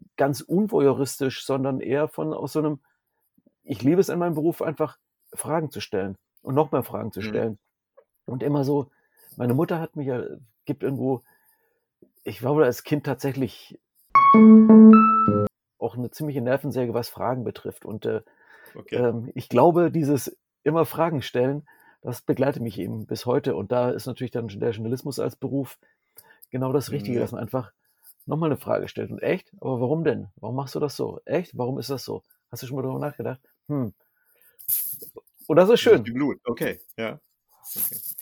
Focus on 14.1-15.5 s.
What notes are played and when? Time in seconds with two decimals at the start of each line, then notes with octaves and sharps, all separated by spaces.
14.15 C#6
14.34 A3
14.69 A3
14.93 E6
15.28 G#2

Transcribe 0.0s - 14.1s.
ganz unvoyeuristisch, sondern eher von aus so einem, ich liebe es in meinem Beruf einfach Fragen zu stellen und noch mehr Fragen zu mhm. stellen. Mhm. Und immer so, meine Mutter hat mich ja, gibt irgendwo, ich war wohl als Kind tatsächlich